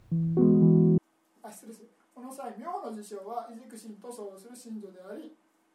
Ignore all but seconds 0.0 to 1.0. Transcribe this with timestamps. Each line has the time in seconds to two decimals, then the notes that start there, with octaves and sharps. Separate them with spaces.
0.12 E3
0.37 G#3 B3 F#4
0.62 E3